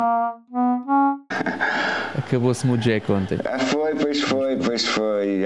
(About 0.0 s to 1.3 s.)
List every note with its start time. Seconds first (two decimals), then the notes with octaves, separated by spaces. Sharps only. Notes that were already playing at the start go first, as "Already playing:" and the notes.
Already playing: A#3
0.50 B3
0.86 C#4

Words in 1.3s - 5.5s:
Acabou-se-me o Jack ontem. Ah, foi, pois foi, pois foi.